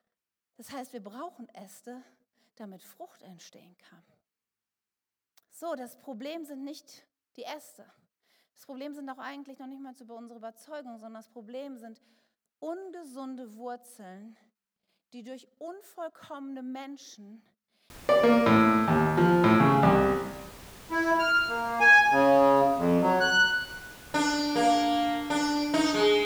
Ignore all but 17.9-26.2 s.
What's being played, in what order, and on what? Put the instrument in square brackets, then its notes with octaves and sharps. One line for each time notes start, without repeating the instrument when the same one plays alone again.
[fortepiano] D5
A#3
A2
D#2
F3
A2
C#3
C2
[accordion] E4
F6
A#3
G#5
C#3
F2
F#3
F#6
[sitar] D4
A#3
D4
D#4
G#3